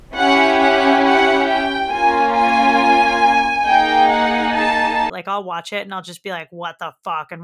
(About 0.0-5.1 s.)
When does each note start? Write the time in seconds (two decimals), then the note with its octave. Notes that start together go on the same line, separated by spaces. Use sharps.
0.16 C#4 E4 G4 F#5
0.60 F#5
1.05 F#5
1.48 G5
1.91 A#3 C#4 F4 G#5
2.35 G#5
3.66 A#3 D#4 G#4 G5
4.10 F#5
4.54 A5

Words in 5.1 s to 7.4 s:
Like, I'll watch it and I'll just be like, "What the fuck?" And